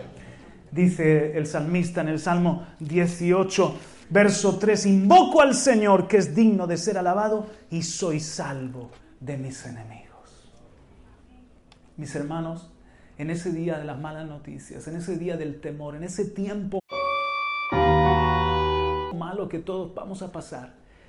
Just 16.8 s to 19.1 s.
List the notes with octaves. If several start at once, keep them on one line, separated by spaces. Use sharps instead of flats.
C#5 C#6 D6
D#2 F4 B4 A#5
F#4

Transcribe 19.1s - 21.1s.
malo que todos vamos a pasar,